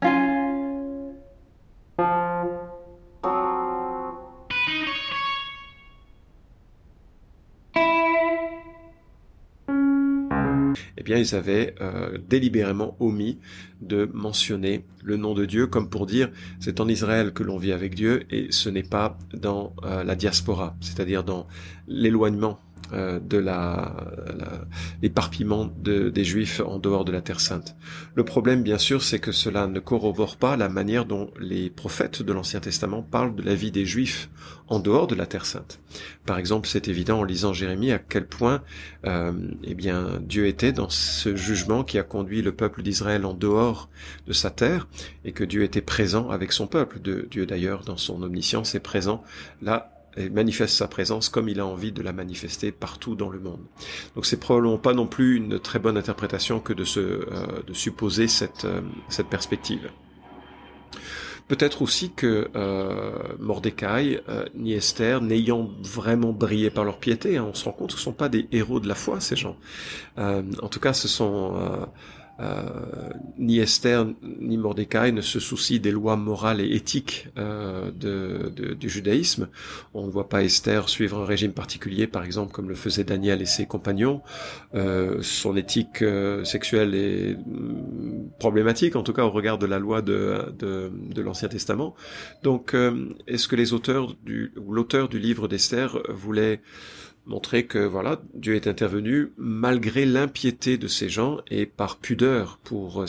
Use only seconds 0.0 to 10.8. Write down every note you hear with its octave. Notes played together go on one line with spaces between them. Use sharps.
C#4 F4 G#5
F3
F3 F#3 C4
B4
D#4
C#5
C#5
E4
C#4
C#2
C#3